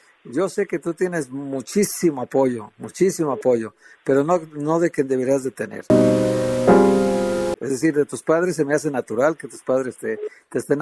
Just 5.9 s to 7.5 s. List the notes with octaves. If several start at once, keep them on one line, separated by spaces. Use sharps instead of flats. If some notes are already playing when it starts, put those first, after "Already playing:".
Already playing: B2 G3 C4 D#4
G3 C4 F4 G#4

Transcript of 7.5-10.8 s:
Es decir, de tus padres se me hace natural que tus padres te, te estén